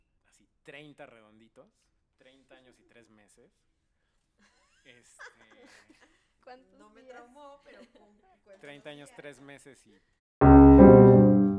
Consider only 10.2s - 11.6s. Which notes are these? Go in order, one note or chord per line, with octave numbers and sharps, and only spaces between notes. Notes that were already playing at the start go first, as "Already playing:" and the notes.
C#2
B2 G3 C4
G2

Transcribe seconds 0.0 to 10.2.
así 30 redonditos, 30 años y 3 meses. Este, ¿Cuántos No me días? traumó, pero pum, cuéntanos 30 años, días. 3 meses y